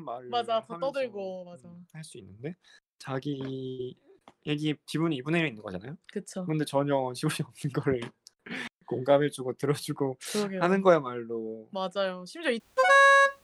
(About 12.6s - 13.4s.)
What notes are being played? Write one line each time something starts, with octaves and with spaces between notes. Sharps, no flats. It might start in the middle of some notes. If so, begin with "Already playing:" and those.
C5
F#5
C#5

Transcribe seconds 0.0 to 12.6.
말을 맞아, 더 떠들고, 맞아. 음, 할수 있는데 자기 얘기 지분이 2분의 1에 있는 거잖아요. 그쵸. 근데 전혀 지분이 없는 거를 공감해주고 들어주고 그러게요. 하는 거야말로. 맞아요. 심지어 이